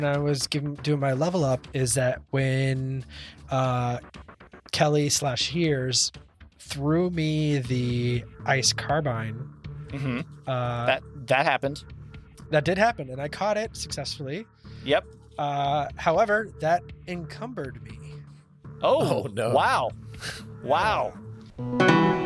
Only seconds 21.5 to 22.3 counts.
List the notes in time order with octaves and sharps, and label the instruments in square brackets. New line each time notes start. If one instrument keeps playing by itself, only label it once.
[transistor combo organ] B2
B3
[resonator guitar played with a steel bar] F#3
[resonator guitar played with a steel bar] E3 [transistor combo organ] G3
[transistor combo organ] F#4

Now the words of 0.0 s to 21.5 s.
I was giving doing my level up is that when uh, Kelly slash Hears threw me the ice carbine, hmm uh, that that happened. that did happen, and I caught it successfully. Yep. Uh, however, that encumbered me. Oh, Oh, no. Wow. Wow.